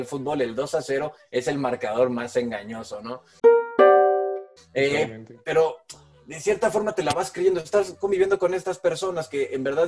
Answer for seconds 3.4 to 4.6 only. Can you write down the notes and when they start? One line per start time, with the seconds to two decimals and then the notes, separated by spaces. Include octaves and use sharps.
3.44 A#4
3.79 G4 C5 D5 F#5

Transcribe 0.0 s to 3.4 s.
del fútbol, el 2 a 0 es el marcador más engañoso, ¿no?